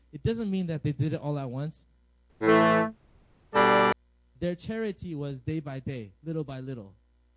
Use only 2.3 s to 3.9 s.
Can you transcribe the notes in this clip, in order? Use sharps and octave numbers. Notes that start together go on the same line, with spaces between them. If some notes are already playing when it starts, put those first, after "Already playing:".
A2 E3 A3
B2 G3 D4 A4 D5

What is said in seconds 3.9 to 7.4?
Their charity was day by day, little by little.